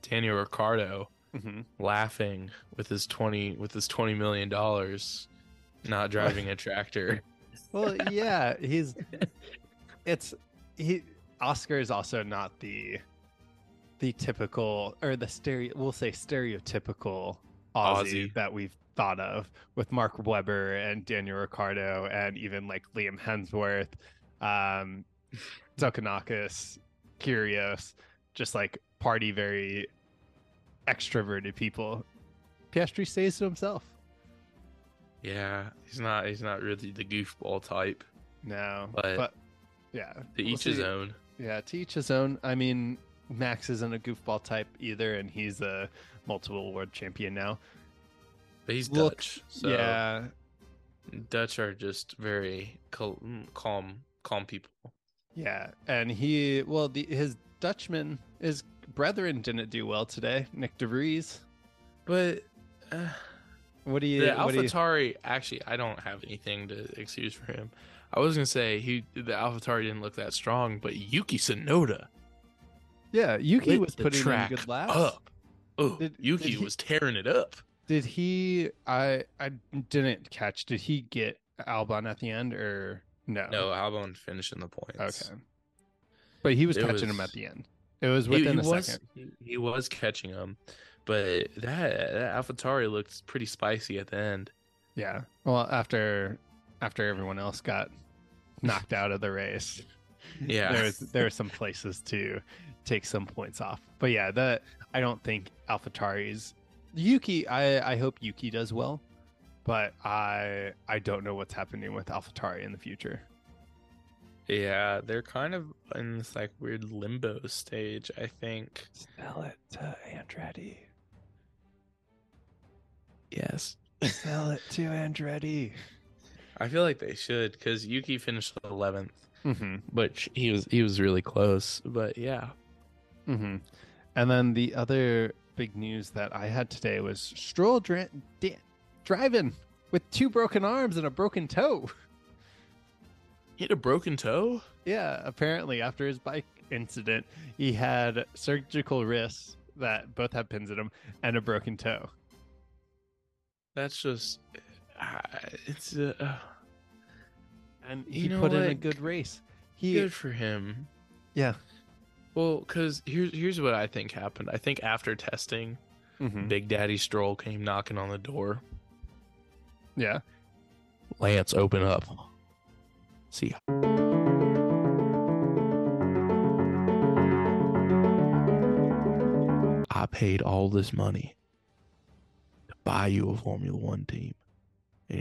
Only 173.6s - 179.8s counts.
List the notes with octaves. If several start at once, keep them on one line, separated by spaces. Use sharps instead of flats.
C#3
A3
D4
E3
C#3
A3
D4
E3
C#3
A3
D4
E3
C#3
A3
D4
C#3
F#2
F#3
A3
C#3
F#2
F#3
A3
C#3
F#2
F#3
A3
C#3
F#2
F#3
A3
D3
D2
G#3
B3
D3
D2
G#3
B3
D3
D2
G#3